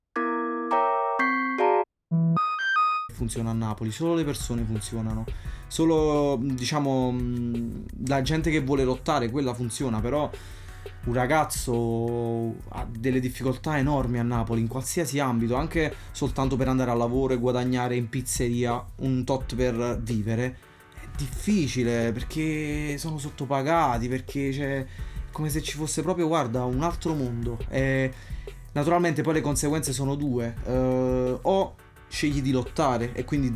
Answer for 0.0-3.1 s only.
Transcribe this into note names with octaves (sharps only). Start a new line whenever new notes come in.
B3 E4 A#4 D6 G#6
A#4 C#5 E5 G5 A#5 D6
C4 C#6 G6 B6 C7
F#4 G#4 D5 F5 A5 A#5
E3
D#6
G6
D#6